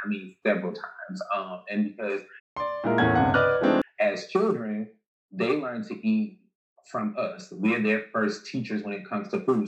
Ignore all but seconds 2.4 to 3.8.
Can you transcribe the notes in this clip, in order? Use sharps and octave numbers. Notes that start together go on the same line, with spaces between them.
D5 C6
A#2 G#3 E4 F4 A#4
E2 A2 C#4 A#4 F#5 G#6
G1 C#2 C3 F#5
B4 D5 D#5 D6 F6 F#6
F3 G#3 A3 C4 D4 D#4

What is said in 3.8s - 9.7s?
as children, they learn to eat from us. We're their first teachers when it comes to food.